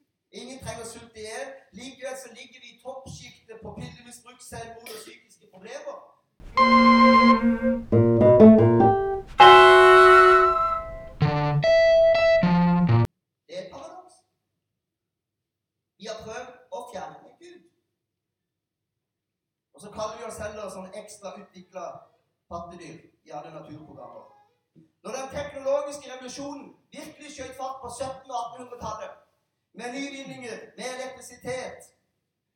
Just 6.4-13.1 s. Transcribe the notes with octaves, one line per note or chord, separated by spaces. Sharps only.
A#3 C5 C6
C5
A#2
B2
A3
A#2
G4
F#4 C5 E5 G#5 C6 E6
D3
E5
E5
F3
A#2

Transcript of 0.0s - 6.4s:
Ingen trenger å sulte i hjel. Likevel så ligger vi i toppsjiktet på pillemisbruk, selvmord og psykiske problemer.